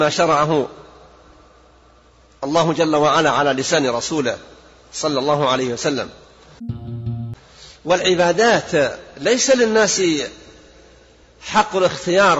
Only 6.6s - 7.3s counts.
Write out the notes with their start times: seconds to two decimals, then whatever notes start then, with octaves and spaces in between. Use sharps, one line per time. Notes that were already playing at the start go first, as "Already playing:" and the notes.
Already playing: A#3
6.69 A#2
6.87 A#2
7.06 A#2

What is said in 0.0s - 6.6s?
ما شرعه الله جل وعلا على لسان رسوله صلى الله عليه وسلم.